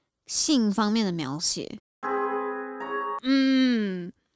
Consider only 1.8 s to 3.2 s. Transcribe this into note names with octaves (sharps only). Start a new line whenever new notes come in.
C4 G#4 B4
C#5 A#5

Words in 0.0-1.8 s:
性方面的描写。